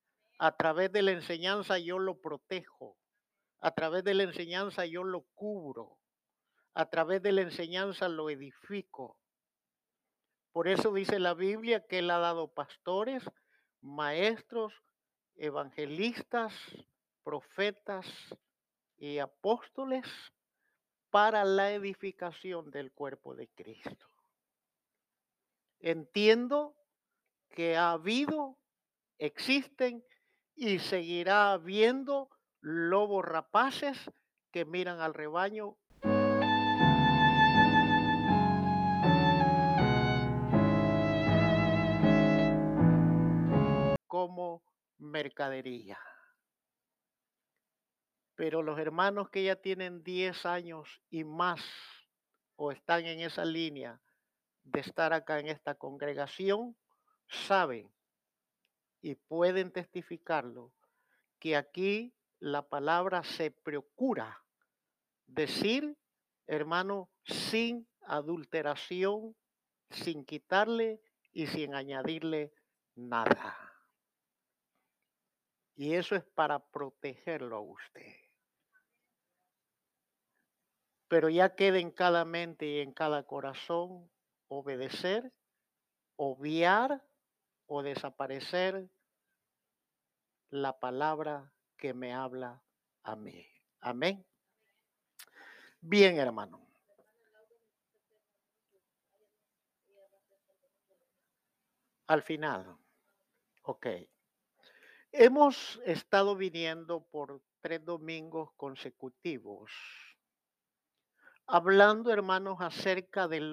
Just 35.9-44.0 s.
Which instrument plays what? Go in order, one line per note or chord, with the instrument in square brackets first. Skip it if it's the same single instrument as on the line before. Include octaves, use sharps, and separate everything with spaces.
[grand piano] G#2 G#3 B3 [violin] C#5
[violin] A5
[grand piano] D2 C#3 E3 G#3 B3 [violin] A5
[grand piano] A1 G#2 G#3 B3 D4
[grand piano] F#2 C#3 G#3 [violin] G#5
[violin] G#5
[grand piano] E2 D3 F#3 C#4 [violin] A5
[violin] G#5
[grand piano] C#2 B2 G#3 [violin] F#5
[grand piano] G#1 G#2 G#3 C#4 E4 [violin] E5
[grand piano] A1 G#2 E3 G#3
[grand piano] G#1 G#2 G#3 C#4 [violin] E5
[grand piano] A1 A2 E3 B3 D4
[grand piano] D2 C#3 G#3 C#4 G#4 [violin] C#5